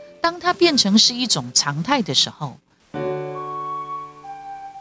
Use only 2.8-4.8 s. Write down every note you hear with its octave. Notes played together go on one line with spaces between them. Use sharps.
D3 F#4 C#5
C#6
G5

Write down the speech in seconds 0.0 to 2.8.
当它变成是一种常态的时候。